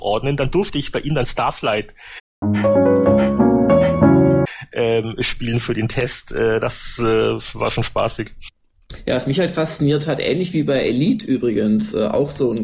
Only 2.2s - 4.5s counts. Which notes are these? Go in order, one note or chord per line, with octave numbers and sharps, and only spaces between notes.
G#2
C#5
F#3 C#4
B4
C#2 C#5
B2 A#3 C#4
E2 C#5
C#3 F#3 C#4 E4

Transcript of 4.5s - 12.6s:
ähm, spielen für den Test. Äh, das äh, war schon spaßig. Ja, was mich halt fasziniert hat, ähnlich wie bei Elite übrigens, äh, auch so ein